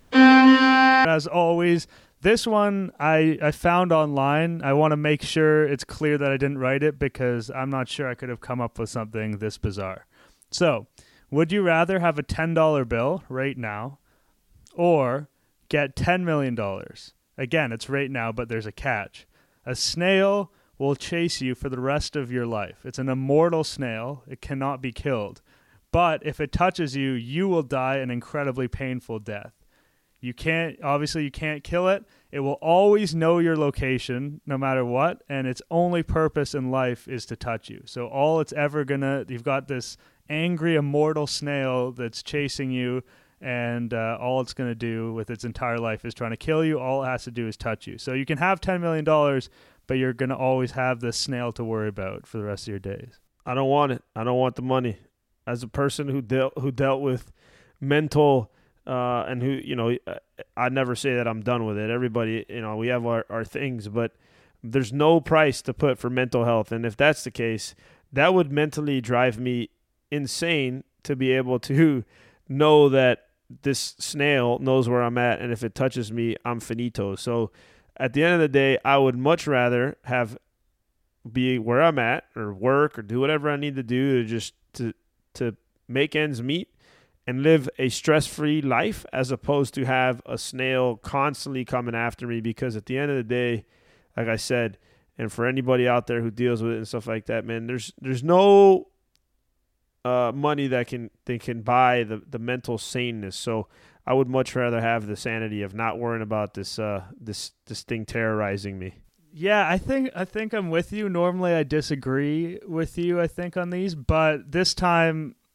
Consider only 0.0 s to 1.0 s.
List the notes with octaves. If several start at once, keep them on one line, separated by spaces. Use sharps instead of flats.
C4
C4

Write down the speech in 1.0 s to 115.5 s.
As always, this one I I found online. I want to make sure it's clear that I didn't write it because I'm not sure I could have come up with something this bizarre. So, would you rather have a ten dollar bill right now, or get ten million dollars? Again, it's right now, but there's a catch. A snail will chase you for the rest of your life. It's an immortal snail, it cannot be killed. But if it touches you, you will die an incredibly painful death. You can't, obviously, you can't kill it. It will always know your location no matter what, and its only purpose in life is to touch you. So, all it's ever gonna, you've got this angry, immortal snail that's chasing you and uh, all it's going to do with its entire life is trying to kill you. All it has to do is touch you. So you can have $10 million, but you're going to always have this snail to worry about for the rest of your days. I don't want it. I don't want the money. As a person who dealt who dealt with mental uh, and who you know, I never say that I'm done with it. Everybody, you know, we have our, our things, but there's no price to put for mental health. And if that's the case, that would mentally drive me insane to be able to know that this snail knows where I'm at, and if it touches me, I'm finito. So at the end of the day, I would much rather have be where I'm at or work or do whatever I need to do to just to to make ends meet and live a stress-free life as opposed to have a snail constantly coming after me because at the end of the day, like I said, and for anybody out there who deals with it and stuff like that, man, there's there's no uh, money that can they can buy the the mental saneness. So I would much rather have the sanity of not worrying about this uh, this this thing terrorizing me. Yeah, I think I think I'm with you. Normally I disagree with you, I think on these, but this time,